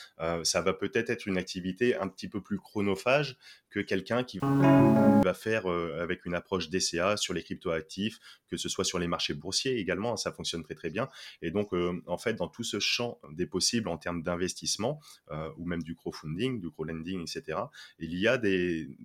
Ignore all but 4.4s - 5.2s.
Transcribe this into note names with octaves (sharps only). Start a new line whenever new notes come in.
C#3
F#3 C#4 E4
A2
G#3 C#4